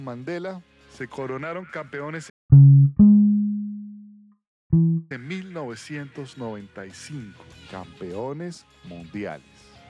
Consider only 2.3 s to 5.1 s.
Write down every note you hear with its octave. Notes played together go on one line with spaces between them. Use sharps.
C#3
G#3
E3